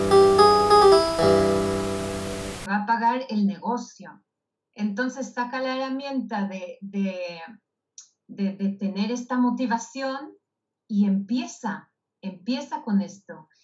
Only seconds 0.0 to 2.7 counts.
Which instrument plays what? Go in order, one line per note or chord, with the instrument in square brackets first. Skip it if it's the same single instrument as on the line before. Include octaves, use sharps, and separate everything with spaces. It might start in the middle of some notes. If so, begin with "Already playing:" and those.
Already playing: [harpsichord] G2 E3
G4
G#4
G#4
G4
E4
G2 E3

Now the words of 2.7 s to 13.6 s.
va a pagar el negocio. Entonces saca la herramienta de, de, de tener esta motivación y empieza, empieza con esto.